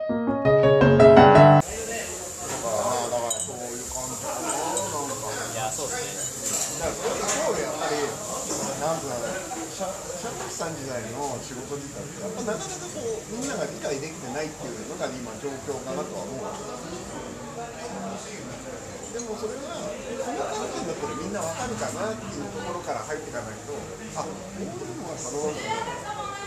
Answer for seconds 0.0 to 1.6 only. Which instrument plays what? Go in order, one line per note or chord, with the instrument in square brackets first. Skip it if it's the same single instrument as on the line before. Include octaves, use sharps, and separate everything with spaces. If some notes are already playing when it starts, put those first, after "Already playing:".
Already playing: [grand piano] D#5
[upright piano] A#3
C#4
[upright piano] C#3 [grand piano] D#5
[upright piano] C#3 [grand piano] C#5
[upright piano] F#1 [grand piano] C5
[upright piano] C#3 [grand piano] E5
[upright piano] G2 [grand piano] F#5
[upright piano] D3 [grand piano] E5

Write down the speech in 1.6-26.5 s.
だからだからそういう感じかななんかいや、そうですだから一方でやっぱりなんていうの社社会さん時代の仕事自体ってやっぱなかなかこうみんなが理解できてないっていうのが今状況かなとは思うででもそれはこの観点だったらみんなわかるかなっていうところから入っていかないとあこういうのがハローの